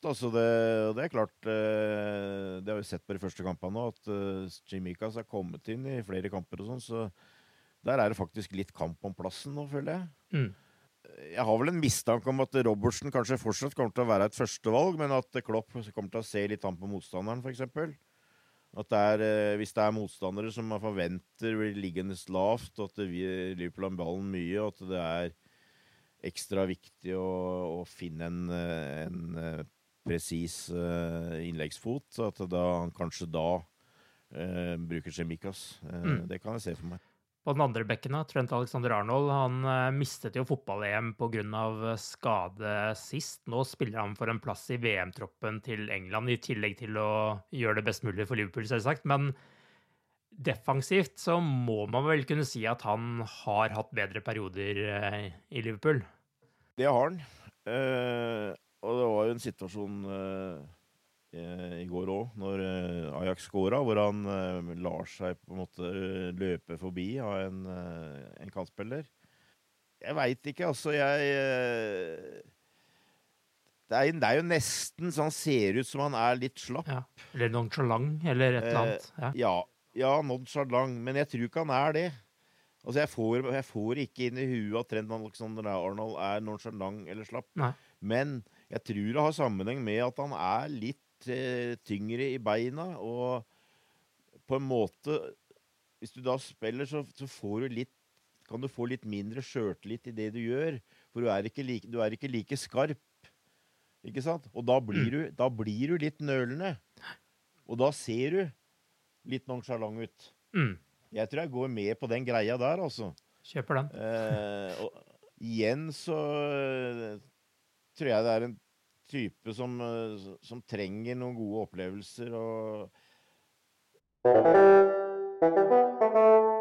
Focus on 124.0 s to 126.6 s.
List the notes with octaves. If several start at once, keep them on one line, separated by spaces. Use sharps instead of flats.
B2
A2
E3
G3
E3
G3
B3
A3
A3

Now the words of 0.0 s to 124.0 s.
Altså det, det er klart eh, Det har vi sett på de første kampene nå, at uh, Jimikas har kommet inn i flere kamper og sånn, så der er det faktisk litt kamp om plassen nå, føler jeg. Mm. Jeg har vel en mistanke om at Robertsen kanskje fortsatt kommer til å være et førstevalg, men at Klopp kommer til å se litt an på motstanderen, f.eks. At det er, eh, hvis det er motstandere som man forventer blir liggende lavt, og at vi Liverpool har ballen mye, og at det er ekstra viktig å, å finne en, en eh, presis eh, innleggsfot, så at da, han kanskje da eh, bruker Chemikas. Eh, Mm. Det kan jeg se for meg. På den andre bekken, Trent Alexander Arnold, han eh, mistet jo fotball-EM pga. skade sist. Nå spiller han for en plass i VM-troppen til England, i tillegg til å gjøre det best mulig for Liverpool, selvsagt. Men defensivt så må man vel kunne si at han har hatt bedre perioder eh, i Liverpool. Det har han. Eh, og det var jo en situasjon eh, i går òg, når eh, Ajax scora, hvor han eh, lar seg på en måte løpe forbi av en, eh, en kantspiller. Jeg veit ikke, altså. Jeg eh, det er, det er, jo nesten så han ser ut som han er litt slapp. Ja. Eller nonchalant, eller et eller annet. Ja, ja, ja nonchalant, men jeg tror ikke han er det. Altså, jeg får, jeg får ikke inn i huet at Trent Alexander Arnold er nonchalant eller slapp. Nei. Men jeg tror det har sammenheng med at han er litt tyngre i beina, og på en måte Hvis du da spiller, så, så får du litt kan du få litt mindre sjøltillit i det du gjør. For du er ikke like, du er ikke like skarp. Ikke sant? Og da blir, du, da blir du litt nølende. Og da ser du litt nonsjalant ut. Mm. Jeg tror jeg går med på den greia der, altså. Kjøper den. Eh, og igjen så eh, tror jeg det er en type som, eh, som trenger noen gode opplevelser. og